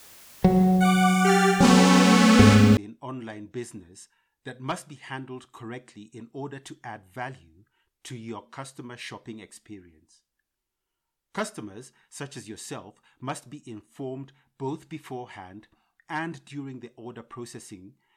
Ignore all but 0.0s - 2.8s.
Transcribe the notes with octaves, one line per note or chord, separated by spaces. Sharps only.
F#3
F#5 D6
G4 F6 A6
F#3 A3 B3 C#4
G#2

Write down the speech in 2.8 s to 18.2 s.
in online business that must be handled correctly in order to add value to your customer shopping experience. Customers, such as yourself, must be informed both beforehand and during the order processing